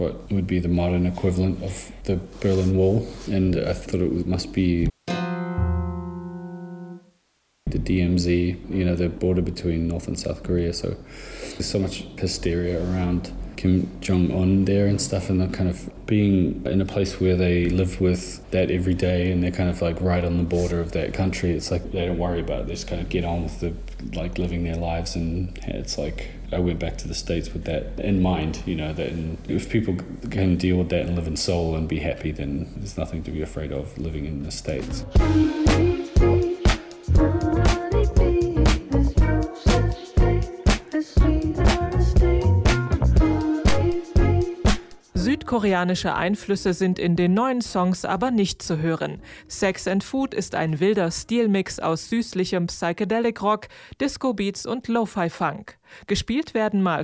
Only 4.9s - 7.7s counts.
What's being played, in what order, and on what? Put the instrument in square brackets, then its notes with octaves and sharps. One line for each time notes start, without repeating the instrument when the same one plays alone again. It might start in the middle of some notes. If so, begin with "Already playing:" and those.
[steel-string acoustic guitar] F3 F#3
[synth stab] E2 A2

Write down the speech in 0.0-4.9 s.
what would be the modern equivalent of the Berlin Wall and I thought it must be